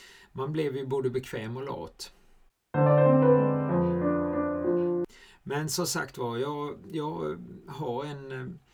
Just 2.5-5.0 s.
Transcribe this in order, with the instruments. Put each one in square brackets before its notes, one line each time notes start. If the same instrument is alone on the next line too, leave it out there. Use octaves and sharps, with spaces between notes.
[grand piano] D3 C5
D5
C5
C4
B4
G#3
F2
D4
D4
F3